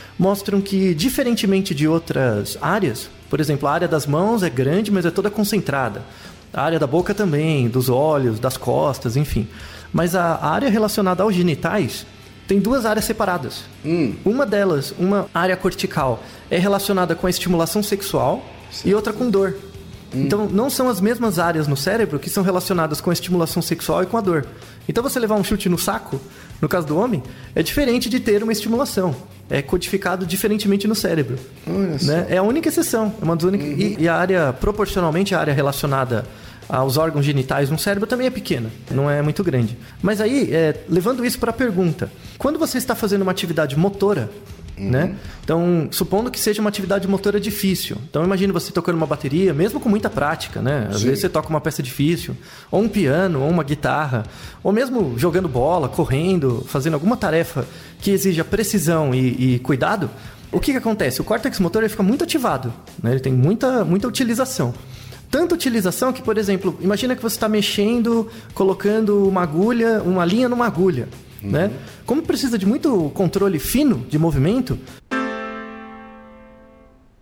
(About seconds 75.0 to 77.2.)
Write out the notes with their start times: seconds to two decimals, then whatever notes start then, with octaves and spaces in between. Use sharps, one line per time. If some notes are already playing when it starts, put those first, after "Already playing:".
75.11 A3 C4 G4 E6 G6 A6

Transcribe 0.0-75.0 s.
mostram que, diferentemente de outras áreas, por exemplo, a área das mãos é grande, mas é toda concentrada. A área da boca também, dos olhos, das costas, enfim. Mas a a área relacionada aos genitais tem duas áreas separadas. Uma delas, uma área cortical, é relacionada com a estimulação sexual e outra com dor. Então, não são as mesmas áreas no cérebro que são relacionadas com a estimulação sexual e com a dor. Então, você levar um chute no saco, no caso do homem, é diferente de ter uma estimulação. É codificado diferentemente no cérebro. Né? É a única exceção. É uma das únicas... e, e a área, proporcionalmente, a área relacionada aos órgãos genitais no cérebro também é pequena, não é muito grande. Mas aí, é, levando isso para a pergunta, quando você está fazendo uma atividade motora, né? Então, supondo que seja uma atividade motora difícil. Então, imagine você tocando uma bateria, mesmo com muita prática, né? Às Sim. vezes você toca uma peça difícil, ou um piano, ou uma guitarra, ou mesmo jogando bola, correndo, fazendo alguma tarefa que exija precisão e, e cuidado. O que, que acontece? O córtex motor ele fica muito ativado, né? Ele tem muita, muita utilização. Tanta utilização que, por exemplo, imagina que você está mexendo, colocando uma agulha, uma linha numa agulha, né? Como precisa de muito controle fino de movimento,